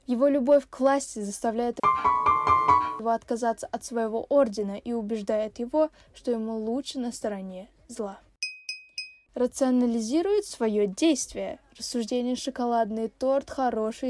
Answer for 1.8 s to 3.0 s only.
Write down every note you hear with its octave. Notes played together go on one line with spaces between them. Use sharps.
C6 D6
B5 C#6
C6 D6
C6 D6
B5 C#6